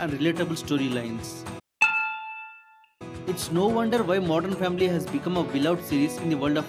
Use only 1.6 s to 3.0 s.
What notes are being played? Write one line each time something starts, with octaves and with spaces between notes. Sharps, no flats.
A5 F6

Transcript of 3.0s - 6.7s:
It's no wonder why Modern Family has become a beloved series in the world of